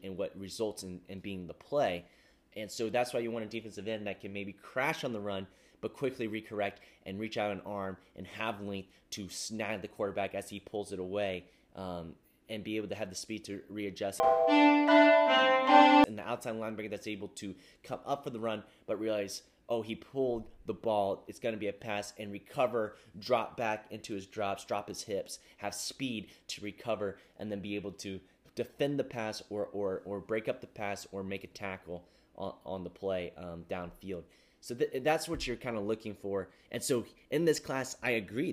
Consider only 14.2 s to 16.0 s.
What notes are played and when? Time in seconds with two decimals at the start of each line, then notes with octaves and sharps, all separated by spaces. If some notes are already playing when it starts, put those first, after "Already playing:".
Already playing: B4 E5 G5 C6
14.48 D4
14.88 D4 E5 B5 F#6
15.28 C4
15.67 D4 C5 G5 C6